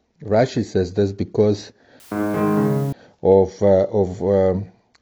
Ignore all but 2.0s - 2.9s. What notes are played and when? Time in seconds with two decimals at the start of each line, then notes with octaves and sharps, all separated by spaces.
2.12 G#2
2.34 D#3 G#3
2.57 C#3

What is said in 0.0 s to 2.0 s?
Rashi says this because